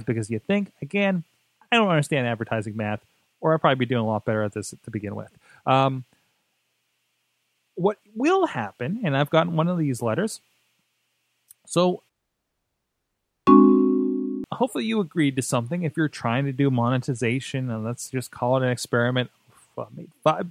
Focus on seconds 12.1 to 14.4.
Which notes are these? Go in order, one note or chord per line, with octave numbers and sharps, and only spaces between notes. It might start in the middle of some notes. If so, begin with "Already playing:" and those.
G#3 C4 D4 F#4 C#6